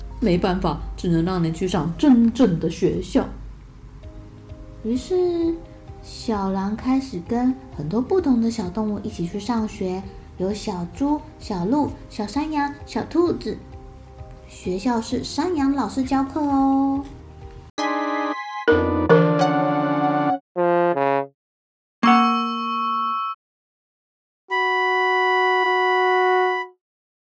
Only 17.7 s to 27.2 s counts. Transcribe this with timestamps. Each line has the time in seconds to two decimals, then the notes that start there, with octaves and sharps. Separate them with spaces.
17.78 D4 D#4 G#4 G#5 C6 B6
18.68 F2 B3 D4 D#4 A#4
19.09 D3 E3 F3 D4 A#4 D5
19.39 C#4 F#5
20.57 F3
20.95 C#3
22.03 A#3 F#5 C#6 E6
24.51 F#4 B5
25.65 F#4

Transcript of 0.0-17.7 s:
没办法，只能让你去上真正的学校。于是。小狼开始跟很多不同的小动物一起去上学，有小猪、小鹿、小山羊、小兔子。学校是山羊老师教课哦。